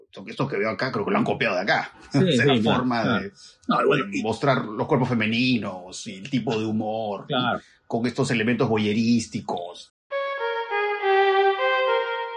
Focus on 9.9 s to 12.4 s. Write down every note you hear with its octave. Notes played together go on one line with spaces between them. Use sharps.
C#5
A#4
G#4
G4
C5
A#4